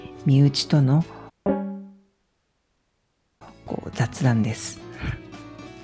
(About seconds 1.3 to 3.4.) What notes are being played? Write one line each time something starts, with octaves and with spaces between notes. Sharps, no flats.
G3 C#4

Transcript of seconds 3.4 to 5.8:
こう雑談です。